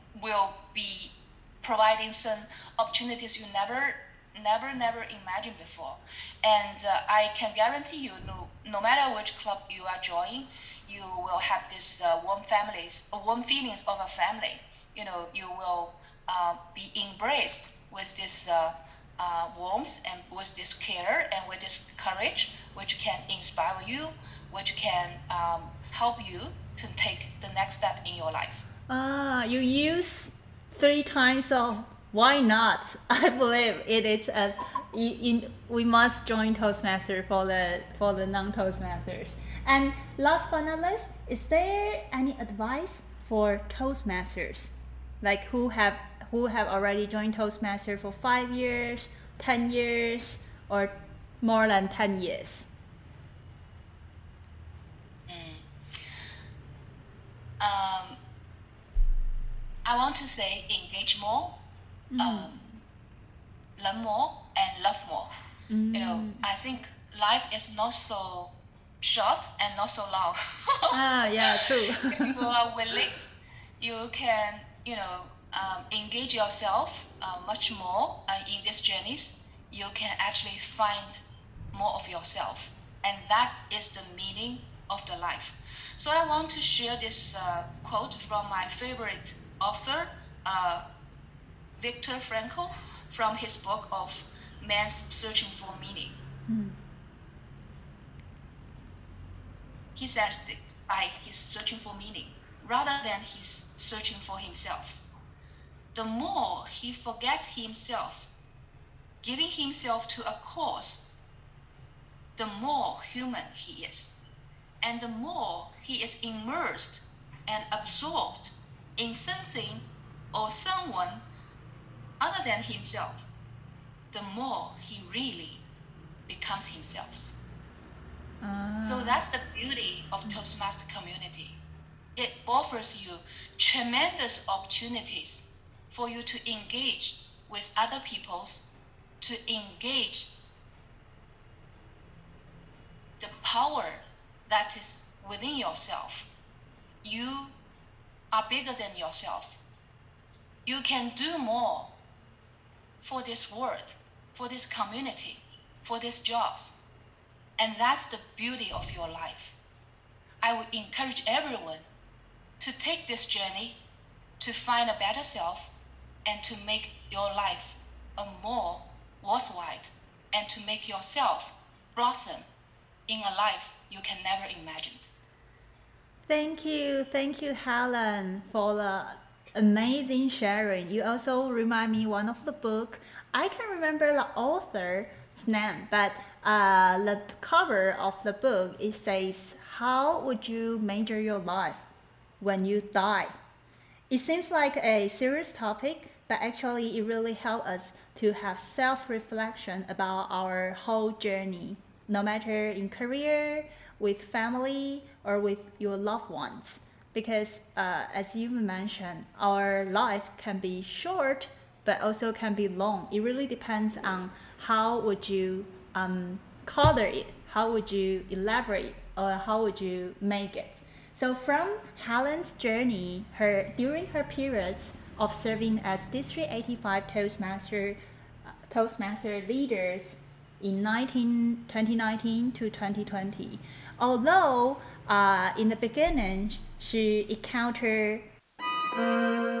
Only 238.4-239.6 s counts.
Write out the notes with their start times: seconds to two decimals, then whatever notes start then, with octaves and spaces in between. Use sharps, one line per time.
238.60 B5 D#6
238.94 A#3 C5